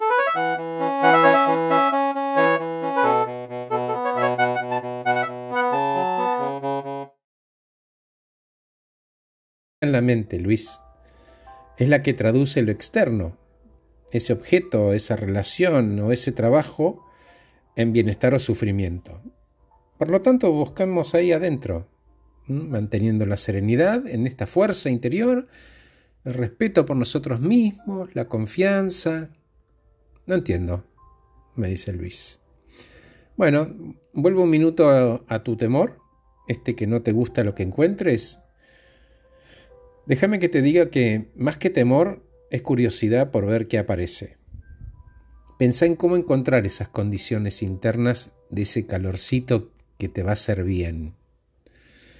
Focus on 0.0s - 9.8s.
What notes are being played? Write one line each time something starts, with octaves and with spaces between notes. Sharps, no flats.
A4
B4
C#5
E5
E3 F#5
E3
C#4
E3 F#5
E5
C#4 C#5
E5
E3
C#4 E5
C#4
C#4
E3 C#5
E3
C#4
B4
B2 A4
B2
B2
B2 A4
A4
B3
C#5
B2 E5
C#5
B2 F#5
F#5
B2
A5
B2
B2 F#5
F#5
E5
B2
B3 F#5
C#3 A5
F#3
B3
C#3
C#3
C#3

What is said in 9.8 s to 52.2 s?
en la mente, Luis. Es la que traduce lo externo, ese objeto, esa relación o ese trabajo en bienestar o sufrimiento. Por lo tanto, buscamos ahí adentro, manteniendo la serenidad en esta fuerza interior, el respeto por nosotros mismos, la confianza. No entiendo, me dice Luis. Bueno, vuelvo un minuto a, tu temor, este que no te gusta lo que encuentres. Déjame que te diga que más que temor es curiosidad por ver qué aparece. Pensá en cómo encontrar esas condiciones internas de ese calorcito que te va a hacer bien.